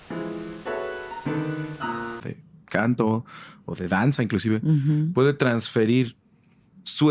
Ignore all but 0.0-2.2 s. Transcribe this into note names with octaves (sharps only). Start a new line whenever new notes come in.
E3 F3 G#3
F#4 G#4 A4 B4 C#5 E5
A#5
D3 D#3 A4 B4
A#2 A#5 D#6 E6 F#6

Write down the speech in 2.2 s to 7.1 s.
de canto o de danza inclusive puede transferir su